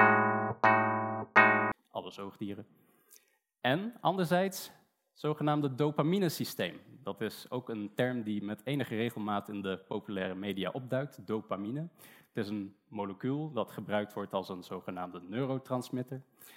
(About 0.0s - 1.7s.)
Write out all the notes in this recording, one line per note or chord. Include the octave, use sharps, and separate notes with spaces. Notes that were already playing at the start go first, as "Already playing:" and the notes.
Already playing: A2 G#3 D#4 F#4
A2 G#3 D#4 F#4
A2 G#3 D#4 F#4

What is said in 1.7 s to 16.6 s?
alle zoogdieren. En anderzijds zogenaamde dopaminesysteem. Dat is ook een term die met enige regelmaat in de populaire media opduikt, dopamine. Het is een molecuul dat gebruikt wordt als een zogenaamde neurotransmitter.